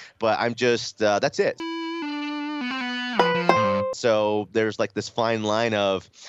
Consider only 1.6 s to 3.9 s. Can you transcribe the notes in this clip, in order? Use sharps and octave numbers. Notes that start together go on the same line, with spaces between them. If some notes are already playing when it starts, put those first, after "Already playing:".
Already playing: E4
D4
B3
C4
B3
F3 B4
F3
C5
A2
G2